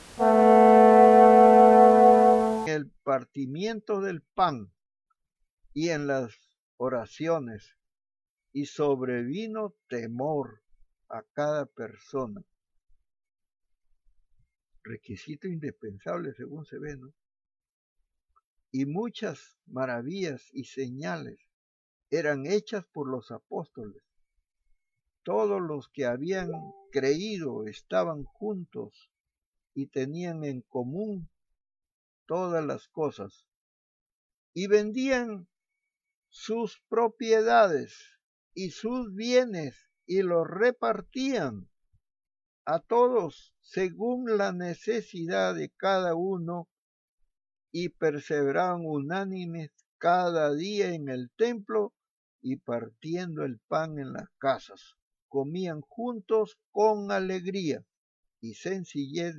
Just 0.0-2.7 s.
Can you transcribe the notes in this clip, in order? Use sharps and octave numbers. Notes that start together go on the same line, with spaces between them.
A3 B3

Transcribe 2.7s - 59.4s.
el partimiento del pan y en las oraciones y sobrevino temor a cada persona. Requisito indispensable según se ve, ¿no? Y muchas maravillas y señales eran hechas por los apóstoles. Todos los que habían creído estaban juntos y tenían en común todas las cosas y vendían sus propiedades y sus bienes y los repartían a todos según la necesidad de cada uno y perseveraban unánimes cada día en el templo y partiendo el pan en las casas, comían juntos con alegría y sencillez